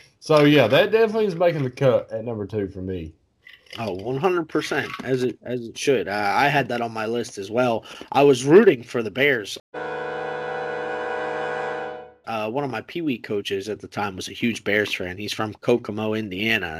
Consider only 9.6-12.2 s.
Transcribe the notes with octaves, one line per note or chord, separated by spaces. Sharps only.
D#2 A2 D#3 B4 F#5